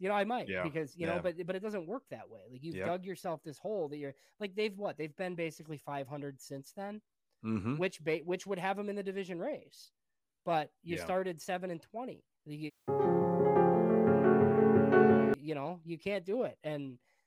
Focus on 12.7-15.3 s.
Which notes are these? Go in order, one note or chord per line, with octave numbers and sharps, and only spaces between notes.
C#3 G#4
G4
F3
G#4
F3
C#3
G#4
F3 G4
A3
A3
C#3
A3 F#4
C#3
A3
C#3
A3 F#4
C#3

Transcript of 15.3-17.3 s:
you know you can't do it, and